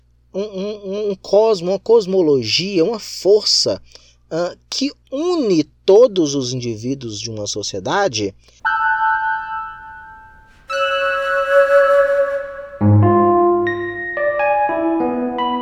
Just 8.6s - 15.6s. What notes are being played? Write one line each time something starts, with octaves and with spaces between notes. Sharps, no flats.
A5 E6 F#6 G6
C#5 E6 F#6
G#2
F4
A#6
D5
G#5
E4
B3
B5